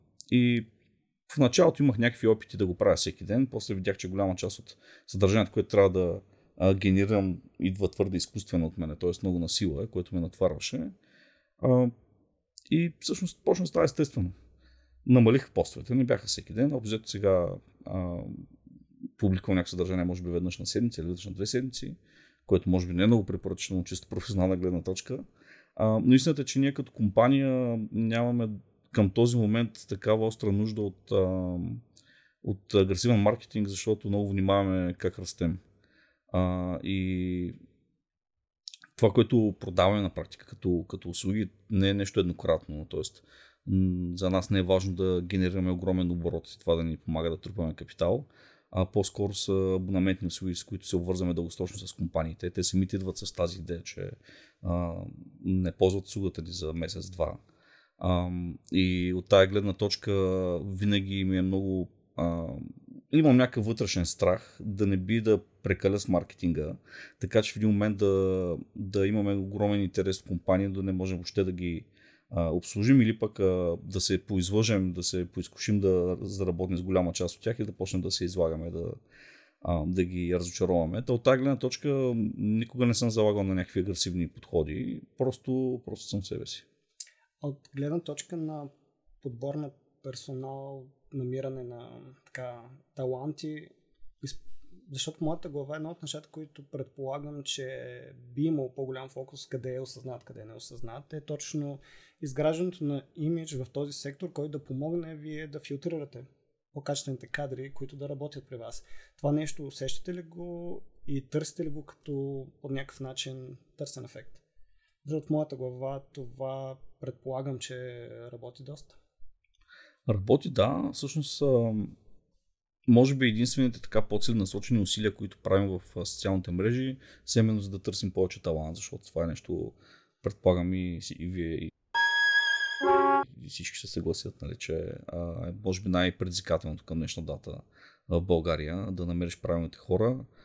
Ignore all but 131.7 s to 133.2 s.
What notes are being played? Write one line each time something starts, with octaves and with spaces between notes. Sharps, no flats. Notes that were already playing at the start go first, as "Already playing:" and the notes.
A#5 G#6
C#4 F#4 G4